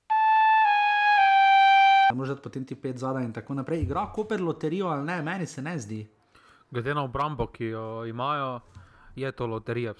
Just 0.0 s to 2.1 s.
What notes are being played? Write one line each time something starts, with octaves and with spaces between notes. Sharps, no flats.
A5
G#5
G5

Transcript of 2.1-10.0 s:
da moraš dati potem ti pet zadaj in tako naprej. Igra Koper loterijo ali ne, meni se ne zdi. Glede na obrambo, ki jo imajo je to loterija.